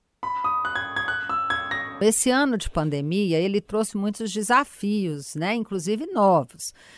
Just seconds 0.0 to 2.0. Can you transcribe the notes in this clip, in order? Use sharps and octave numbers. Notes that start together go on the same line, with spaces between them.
B5
D#6
F#6
G#6
G#6
F#6
E6
G#6
A#6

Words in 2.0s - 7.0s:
Esse ano de pandemia, ele trouxe muitos desafios, né? Inclusive novos.